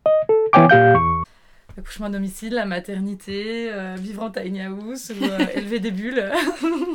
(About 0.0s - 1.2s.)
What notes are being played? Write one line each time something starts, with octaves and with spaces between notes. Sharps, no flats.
D#5
A4
E3 B3 C#5 G5 G#5 D6
A#2 G4 F5 G6
E2 C#6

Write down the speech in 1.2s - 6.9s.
l'accouchement à domicile, la maternité, vivre en tiny house ou élever des bulles.